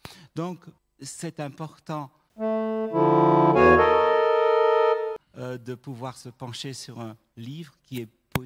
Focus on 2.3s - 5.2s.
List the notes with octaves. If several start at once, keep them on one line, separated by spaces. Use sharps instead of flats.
A3
D3 F3 E4
E2 B3 F#4 C#5 F5 G#5
A4 A#4 D#5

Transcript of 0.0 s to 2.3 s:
Donc, c'est important